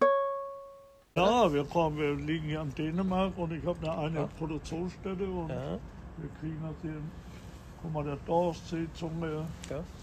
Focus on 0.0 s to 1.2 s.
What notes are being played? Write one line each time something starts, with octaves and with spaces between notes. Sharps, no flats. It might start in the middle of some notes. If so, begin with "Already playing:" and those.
C#5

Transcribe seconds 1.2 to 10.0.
Ja, wir kommen, wir liegen hier in Dänemark und ich habe eine, eine Ja. Produktionsstätte und Ja, wir kriegen das hier, guck mal, der Dorstsee, Zunge, ja.